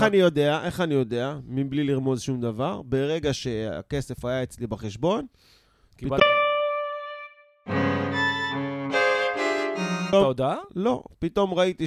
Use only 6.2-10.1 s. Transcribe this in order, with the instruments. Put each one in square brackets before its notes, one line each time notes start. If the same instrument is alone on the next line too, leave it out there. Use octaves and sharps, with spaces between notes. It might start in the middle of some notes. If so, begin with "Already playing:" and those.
[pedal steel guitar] D5
[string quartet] G2 C#3 F3 G#3 B3
A4 B5 A6
C#3
G#4 C5 D5 F5 C#6
D4 F4 G4 G#4 E5
F3 F#3 D#4 D#6 F6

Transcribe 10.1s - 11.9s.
הודעה? לא, פתאום ראיתי